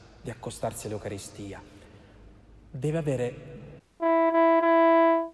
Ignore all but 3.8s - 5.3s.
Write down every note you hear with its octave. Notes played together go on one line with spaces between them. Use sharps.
E4
E4
E4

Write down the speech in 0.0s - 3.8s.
di accostarsi all'Eucaristia, deve avere